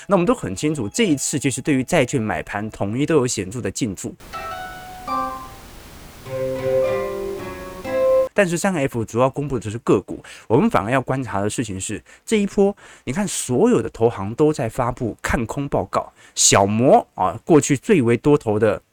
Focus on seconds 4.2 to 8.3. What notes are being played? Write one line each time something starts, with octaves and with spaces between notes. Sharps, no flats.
F#4 G4 E5
F#5
C4 D6
C3
C3 B3
G3 F4 D5
F#2 F#3
C4 E4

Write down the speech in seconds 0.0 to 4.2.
那我们都很清楚，这一次其实对于债券买盘统一都有显著的进驻。